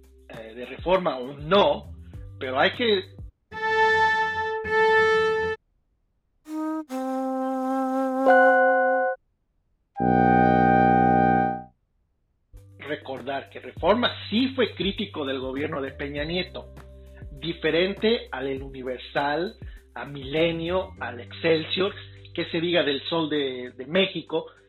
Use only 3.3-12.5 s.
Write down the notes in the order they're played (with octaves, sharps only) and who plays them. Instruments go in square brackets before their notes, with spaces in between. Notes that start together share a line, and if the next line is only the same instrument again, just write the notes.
[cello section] A4
A4
[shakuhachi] D#4
C4
[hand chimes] C5 F#5 F#6
[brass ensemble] B1 D#5 F#5 G5